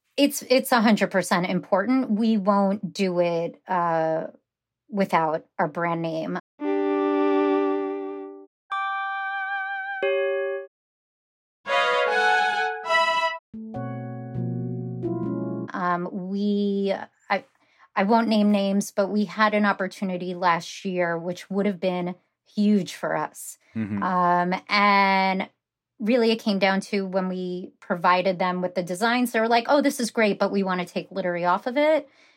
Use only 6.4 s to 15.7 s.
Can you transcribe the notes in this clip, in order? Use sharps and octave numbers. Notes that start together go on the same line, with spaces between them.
D4 G4
G5 D6
G4 C#5
B4 C#5 D#5 F5
A4 F#5 G#5
E5 B5
A3
B2 C4 C#5 F#5
B2 F3 A#3
F#3 E4 F4
G#3 C#4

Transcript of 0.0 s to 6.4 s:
It's it's hundred percent important. We won't do it uh, without our brand name.